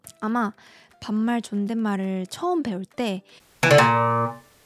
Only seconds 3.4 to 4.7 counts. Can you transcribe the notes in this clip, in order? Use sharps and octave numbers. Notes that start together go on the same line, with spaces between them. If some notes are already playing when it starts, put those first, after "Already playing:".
E3
D3
A#2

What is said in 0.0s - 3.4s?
아마 반말 존댓말을 처음 배울 때